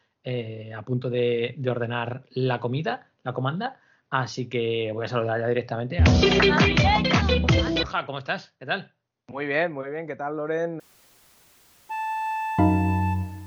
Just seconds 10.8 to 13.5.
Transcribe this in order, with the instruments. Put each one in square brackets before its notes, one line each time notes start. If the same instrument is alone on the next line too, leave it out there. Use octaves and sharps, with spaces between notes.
[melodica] A5
[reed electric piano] F#2 [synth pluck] D#4 F5 B5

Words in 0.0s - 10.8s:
eh, a punto de, de ordenar la comida, la comanda. Así que voy a saludar ya directamente a. Borja, ¿cómo estás? ¿Qué tal? Muy bien, muy bien. ¿Qué tal, Loren?